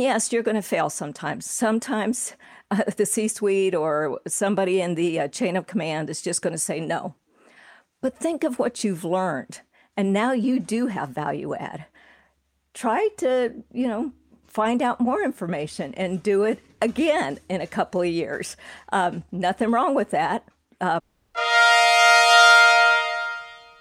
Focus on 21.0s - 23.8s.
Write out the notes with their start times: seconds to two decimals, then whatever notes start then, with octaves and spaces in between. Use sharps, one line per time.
21.38 A#4 D#5 F5